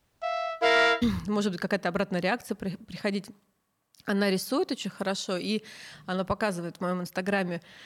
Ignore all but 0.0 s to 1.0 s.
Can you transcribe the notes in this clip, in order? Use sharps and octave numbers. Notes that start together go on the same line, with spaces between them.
E5 F5
E4 A#4 E5 F5